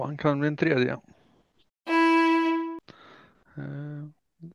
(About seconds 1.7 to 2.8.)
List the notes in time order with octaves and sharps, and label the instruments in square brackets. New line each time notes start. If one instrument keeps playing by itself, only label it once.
[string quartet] E4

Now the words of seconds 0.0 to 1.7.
va? Han kan bli en tredje.